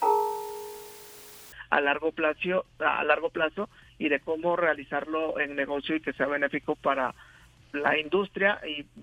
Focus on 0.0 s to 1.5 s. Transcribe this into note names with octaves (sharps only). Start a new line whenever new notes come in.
G#4 A#4 G5 A5 A#5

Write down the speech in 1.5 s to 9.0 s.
a largo plazo a largo plazo y de cómo realizarlo en negocio y que sea benéfico para la industria y